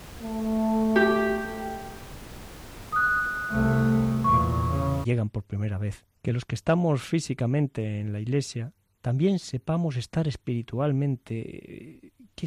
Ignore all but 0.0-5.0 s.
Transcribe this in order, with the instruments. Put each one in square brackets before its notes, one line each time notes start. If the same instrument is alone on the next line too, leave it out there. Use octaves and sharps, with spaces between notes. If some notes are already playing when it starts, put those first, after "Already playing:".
[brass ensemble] A3
[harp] G4
[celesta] D#6 F#6
[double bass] C2 A3
[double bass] E2 A#2 [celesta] C#6
[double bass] C#3